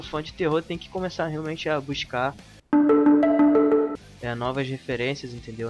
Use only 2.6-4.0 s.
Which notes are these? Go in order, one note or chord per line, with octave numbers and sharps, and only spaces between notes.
D4
A4
D4
E5
D4
A4
A4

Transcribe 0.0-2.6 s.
O fã de terror tem que começar realmente a buscar